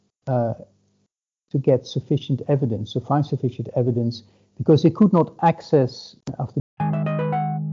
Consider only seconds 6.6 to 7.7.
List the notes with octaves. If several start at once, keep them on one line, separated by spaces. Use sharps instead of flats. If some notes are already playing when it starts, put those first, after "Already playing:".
D#3 G#3 G#5
E5
D#5
B4
F#5